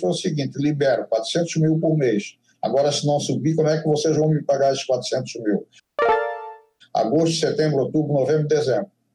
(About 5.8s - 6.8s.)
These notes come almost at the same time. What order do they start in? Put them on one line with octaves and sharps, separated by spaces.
D5 A#4 F5 A4 A5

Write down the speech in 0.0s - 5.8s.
foi o seguinte: libero 400 mil por mês. Agora, se não subir, como é que vocês vão me pagar esses 400 mil?